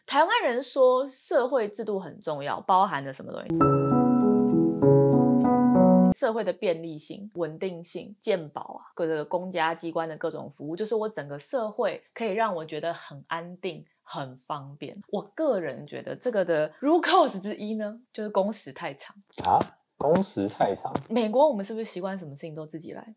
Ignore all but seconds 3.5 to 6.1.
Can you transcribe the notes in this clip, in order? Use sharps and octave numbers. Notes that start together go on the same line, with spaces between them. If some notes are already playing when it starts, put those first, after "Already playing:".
Already playing: E3
C#3 E6
B3
G#3
E3
C#3
B3
B3
F#3